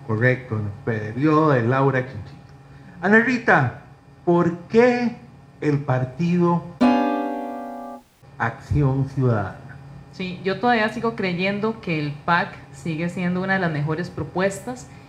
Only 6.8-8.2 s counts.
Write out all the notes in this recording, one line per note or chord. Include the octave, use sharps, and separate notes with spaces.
B3 C#4 D4 G4 F5 G#5